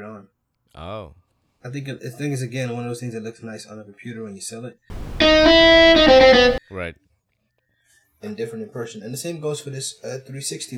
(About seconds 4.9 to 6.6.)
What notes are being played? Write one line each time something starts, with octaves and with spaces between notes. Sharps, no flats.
D#4
E4
D#4
C4
C4
B3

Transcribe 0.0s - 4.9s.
on. Oh, I think the thing is again one of those things that looks nice on a computer when you sell it,